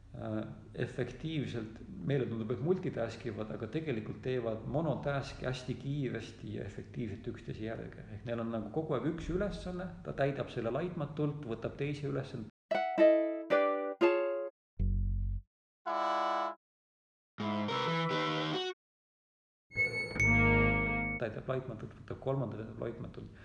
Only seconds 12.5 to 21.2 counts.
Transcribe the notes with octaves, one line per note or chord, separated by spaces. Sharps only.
E5 F#5
E4 A4 D#5
D4 G4 B4 D5
F4 G#4 C#5 A5
F#1
G#3 E4 F4 D5 F#5
G#2 E4 B5
C3 A#4 B4 E6
E3
D#3 G4
F#4
C#7
G#1 A#3 C#7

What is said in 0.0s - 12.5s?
efektiivselt, meile tundub, et multitask ivad, aga tegelikult teevad monotask'i hästi kiiresti ja efektiivselt üksteise järge. ehk neil on nagu kogu aeg üks ülesanne, ta täidab selle laitmatult, võtab teise ülesande,